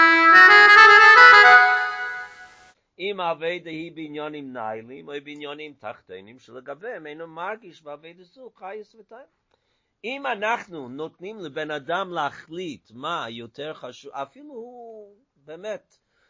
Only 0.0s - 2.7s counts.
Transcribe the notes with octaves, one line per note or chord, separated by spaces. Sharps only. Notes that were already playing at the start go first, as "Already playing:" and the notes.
Already playing: E4
F#4
G#4
G#4
A4
G#4
A4
B4
G#4
F#5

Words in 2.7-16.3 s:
אם העבידה היא בעניונים ניילים, או בעניונים תחתנים, שלגביהם אינו מרגיש בעבידה זו חייס ותיים. אם אנחנו נותנים לבן אדם להחליט מה יותר חשוב, אפילו הוא, באמת,